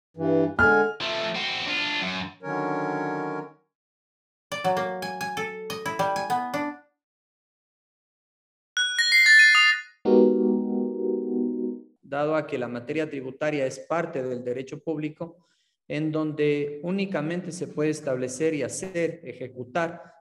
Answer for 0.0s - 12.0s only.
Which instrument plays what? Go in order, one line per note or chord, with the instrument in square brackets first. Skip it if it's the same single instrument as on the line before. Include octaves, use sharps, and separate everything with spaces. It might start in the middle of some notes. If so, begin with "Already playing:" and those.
[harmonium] G2 E3
[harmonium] D3 G#3 G#5 [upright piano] F6
[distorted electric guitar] F3 A3
C4 F#4
D4 F4
F#2
[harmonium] D3 D#3 F#3 C#4 A#4 C#5
[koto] D5
F#3
A#3
G#5
G#5
A4
D#5
E4
G3
G#5
B3
D4
[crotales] F#6
A#6
C7
A6
D#7
D#6
[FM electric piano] G#3 B3 D#4 F#4 G4 A#4